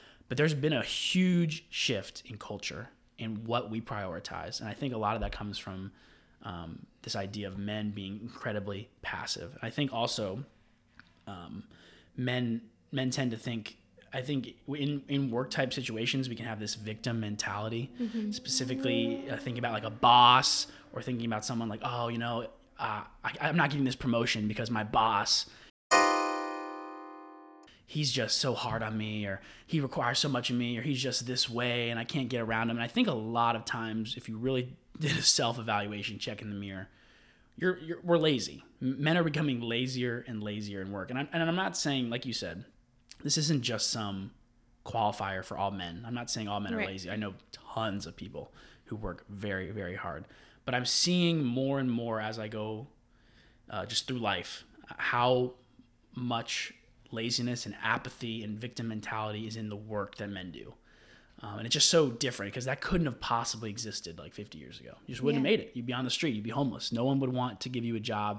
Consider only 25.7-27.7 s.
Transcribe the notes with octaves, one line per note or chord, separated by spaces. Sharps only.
D#4 F4 G4 B4 C5 D#5